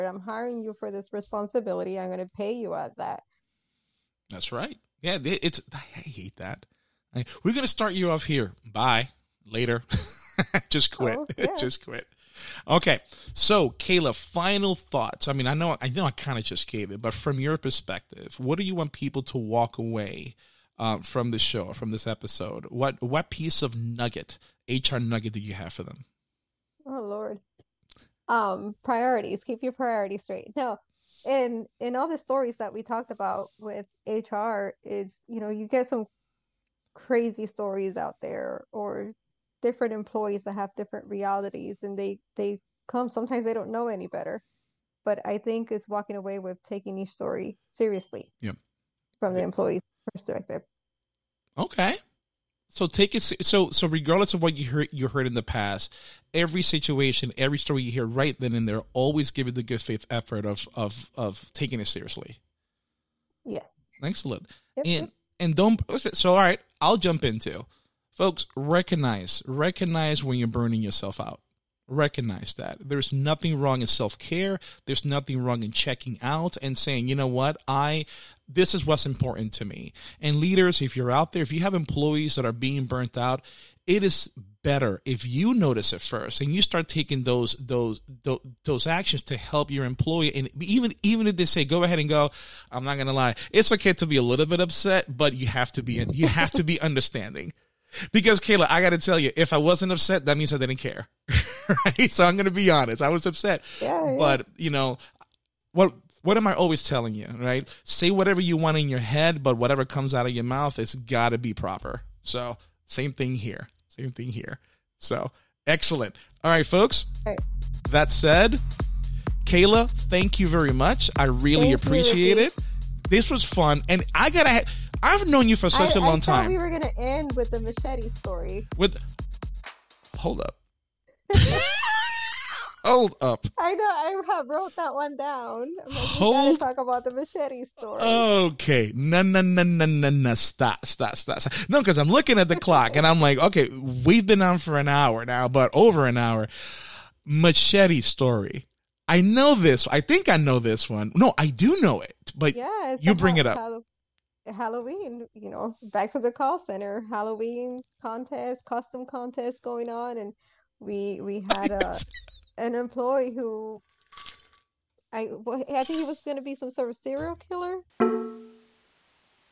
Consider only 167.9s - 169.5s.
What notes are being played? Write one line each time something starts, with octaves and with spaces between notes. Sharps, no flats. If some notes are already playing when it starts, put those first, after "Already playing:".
A#3 F#4 A4